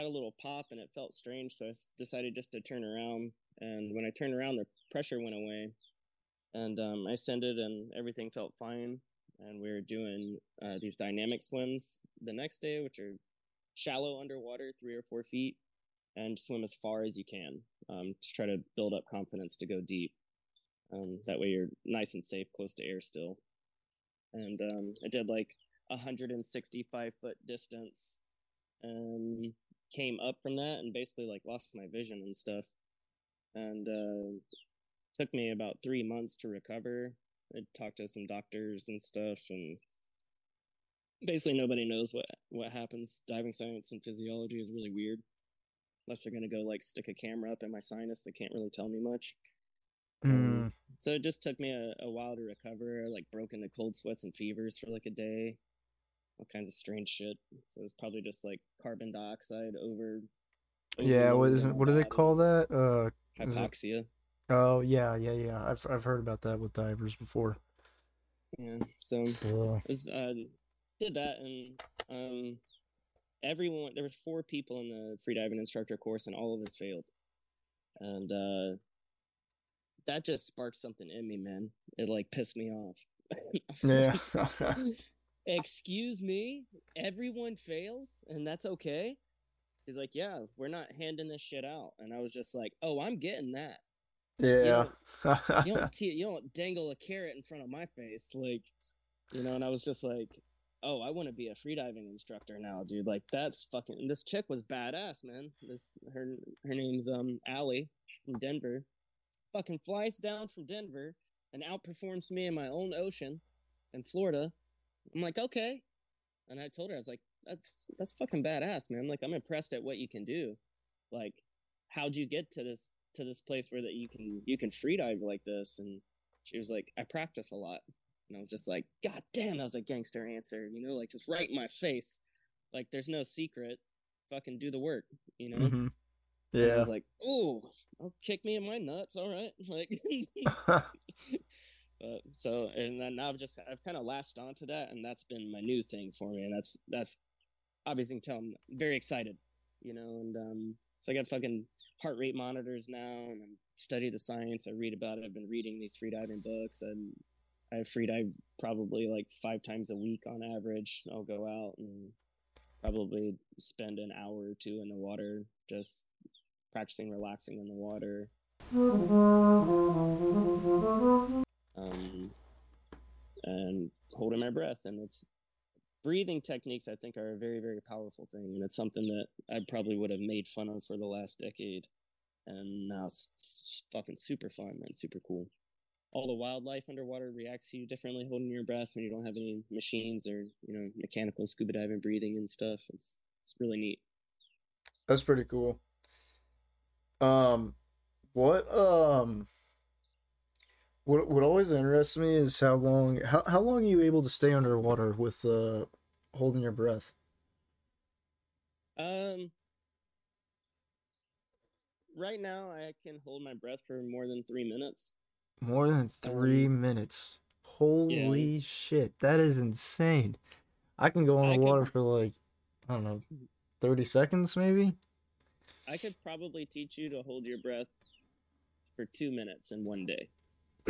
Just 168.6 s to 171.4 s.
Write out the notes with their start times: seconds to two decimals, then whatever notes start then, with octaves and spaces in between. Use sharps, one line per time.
168.72 B3
168.91 G#3
168.99 F3
169.07 G#3
169.61 E3
169.66 F3
169.91 E3
170.17 F3
170.33 G#3
170.42 F3
170.57 G#3
170.62 F3
170.80 A3
170.99 B3
171.27 C4